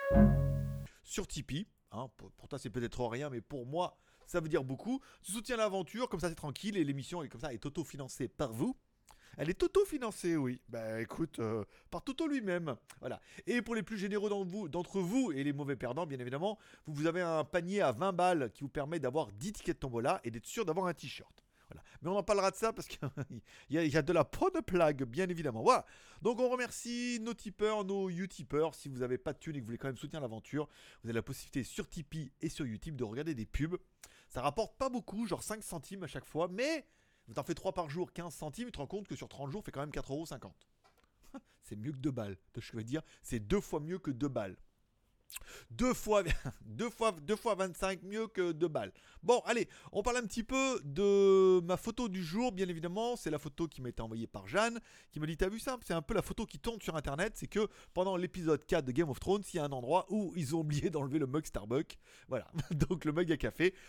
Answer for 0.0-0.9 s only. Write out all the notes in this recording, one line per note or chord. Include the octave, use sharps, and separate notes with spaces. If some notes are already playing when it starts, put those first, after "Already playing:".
Already playing: C#5
G#1 F#2 C#3 G#3